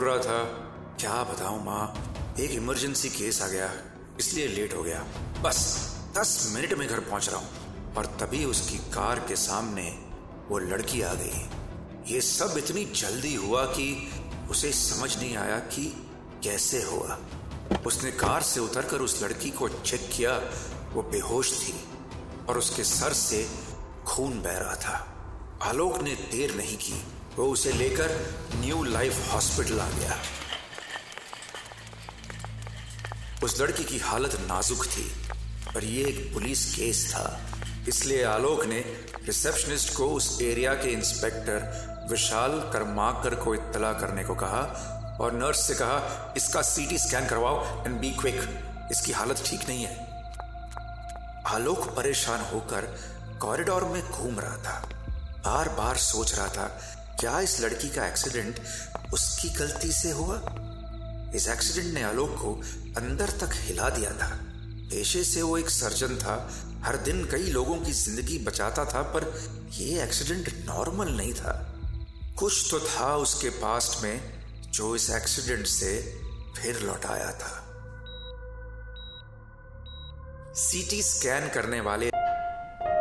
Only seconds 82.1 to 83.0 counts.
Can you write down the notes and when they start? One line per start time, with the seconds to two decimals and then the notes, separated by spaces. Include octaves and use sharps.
82.13 F5
82.81 F5
82.86 D#5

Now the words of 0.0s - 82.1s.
रहा था, क्या बताऊँ माँ, एक इमरजेंसी केस आ गया, इसलिए लेट हो गया। बस दस मिनट में घर पहुँच रहा हूँ। और तभी उसकी कार के सामने वो लड़की आ गई। ये सब इतनी जल्दी हुआ कि उसे समझ नहीं आया कि कैसे हुआ। उसने कार से उतरकर उस लड़की को चेक किया। वो बेहोश थी और उसके सर से खून बह रहा था। आलोक ने देर नहीं की। वो उसे लेकर न्यू लाइफ हॉस्पिटल आ गया। उस लड़की की हालत नाजुक थी, पर यह एक पुलिस केस था। इसलिए आलोक ने रिसेप्शनिस्ट को उस एरिया के इंस्पेक्टर विशाल करमाकर को इत्तला करने को कहा और नर्स से कहा, इसका सीटी स्कैन करवाओ एंड बी क्विक इसकी हालत ठीक नहीं है. आलोक परेशान होकर कॉरिडोर में घूम रहा था। बार बार सोच रहा था, क्या इस लड़की का एक्सीडेंट उसकी गलती से हुआ? इस एक्सीडेंट ने आलोक को अंदर तक हिला दिया था। पेशे से वो एक सर्जन था हर दिन कई लोगों की ज़िंदगी बचाता था, पर यह एक्सीडेंट नॉर्मल नहीं था। कुछ तो था उसके पास्ट में, जो इस एक्सीडेंट से फिर लौटाया था। सीटी स्कैन करने वाले